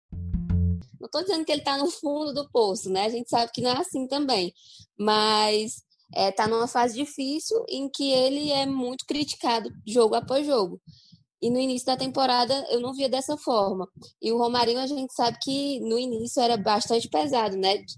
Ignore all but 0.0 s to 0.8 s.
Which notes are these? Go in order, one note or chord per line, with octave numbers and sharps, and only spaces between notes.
F2
F3
F2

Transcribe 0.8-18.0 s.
Não estou dizendo que ele está no fundo do poço, né? A gente sabe que não é assim também. Mas está é, tá numa fase difícil em que ele é muito criticado jogo após jogo. E no início da temporada eu não via dessa forma. E o Romarinho a gente sabe que no início era bastante pesado, né?